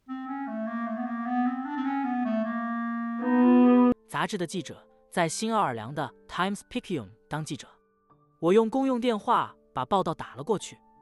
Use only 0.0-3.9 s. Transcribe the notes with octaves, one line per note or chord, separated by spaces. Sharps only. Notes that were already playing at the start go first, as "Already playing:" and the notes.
C4
C#4
A3
A#3
A3
B3
A#3
B3
C4
D4
C4
C#4
B3
A3
A#3
B3 D#4
F4
G4